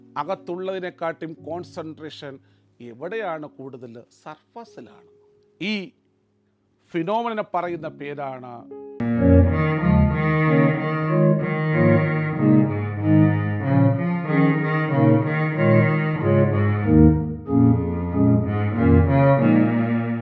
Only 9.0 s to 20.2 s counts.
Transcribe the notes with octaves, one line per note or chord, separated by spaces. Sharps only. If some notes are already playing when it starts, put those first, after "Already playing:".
Already playing: A#2
F2 F3 C#4 A#4 C#5
D#3
D#2 C#3 F3 G#3
D#3
C#3 A#3 C#4 A#4 C#5
D#3
D#3 G#3 F4 C#5
D#3
G#2 F3 A#3 F4 C#5
A#2 C#3 G#3 D#4 G#4
G#2
G#2 D#3 G#3 D#4
A#2 C#3 F3 C#4
F3
D#3 F3 C#4 G#4
D#3
A#2 C#3 A#3 D#4 A#4
D#3
A#2 D#3 G#3 F4 C#5
G#2 C#3 G#3 F4 G#4 C#5
G#2
D#2 D#3 A#3 D#4 A#4
F2 A#2 A#3 C#4 G#4
A#2 G#3 C#4 G#4
G#2
F2 A#2 D#3 C#4 F4 A#4
C#3
A#2 F3 G#3 D#4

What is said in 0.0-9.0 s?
അകത്തുള്ളതിനെക്കാട്ടും കോൺസെൻട്രേഷൻ എവിടെയാണ് കൂടുതൽ സർഫസിലാണ്. ഈ ഫിനോമിനെ പറയുന്ന പേരാണ്